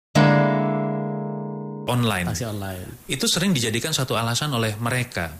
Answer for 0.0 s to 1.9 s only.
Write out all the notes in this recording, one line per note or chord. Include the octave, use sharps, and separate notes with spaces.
D3 G#3 A#3 E4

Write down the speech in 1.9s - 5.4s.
online. Taksi online. Itu sering dijadikan satu alasan oleh mereka.